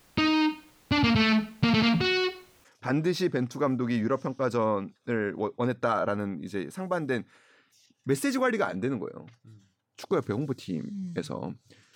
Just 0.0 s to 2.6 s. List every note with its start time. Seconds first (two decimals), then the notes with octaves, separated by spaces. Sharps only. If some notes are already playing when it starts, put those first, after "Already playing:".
0.18 D#4
0.92 D4
1.04 A#3
1.16 A3
1.64 A#3
1.74 A3
1.83 A#3
2.01 F#4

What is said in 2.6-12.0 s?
반드시 벤투 감독이 유럽 평가전을 원- 원했다라는 이제 상반된 메시지 관리가 안 되는 거예요. 축구협회 홍보팀에서